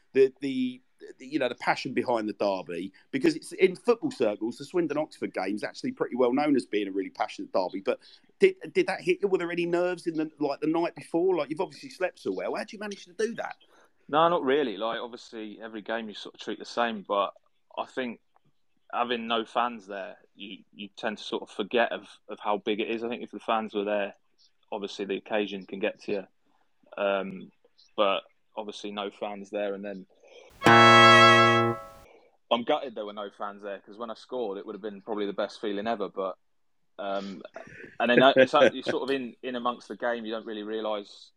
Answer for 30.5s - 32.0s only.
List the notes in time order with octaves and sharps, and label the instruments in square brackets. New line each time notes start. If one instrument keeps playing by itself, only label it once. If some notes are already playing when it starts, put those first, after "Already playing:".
[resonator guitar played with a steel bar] A#2 [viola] C#5 E5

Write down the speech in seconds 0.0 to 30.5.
the the, you know the passion behind the derby? Because it's in football circles, the Swindon Oxford game's actually pretty well known as being a really passionate derby. But did did that hit you? Were there any nerves in the like the night before? Like you've obviously slept so well. How did you manage to do that? No, not really. Like obviously every game you sort of treat the same, but I think having no fans there, you, you tend to sort of forget of, of how big it is. I think if the fans were there, obviously the occasion can get to you. Um, but obviously no fans there, and then